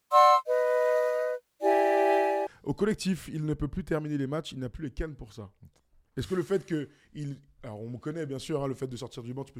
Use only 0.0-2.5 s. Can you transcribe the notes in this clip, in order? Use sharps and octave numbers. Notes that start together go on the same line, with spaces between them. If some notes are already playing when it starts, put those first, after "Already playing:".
D5 F#5 C6 E6
B4 D#5
E4 G4 D5 G#5